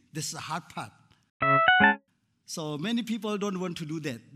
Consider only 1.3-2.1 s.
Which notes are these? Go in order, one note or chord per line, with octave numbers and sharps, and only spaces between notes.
C#3 E5
F#5
G#3 C#4 A5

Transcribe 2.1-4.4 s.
So many people don't want to do that.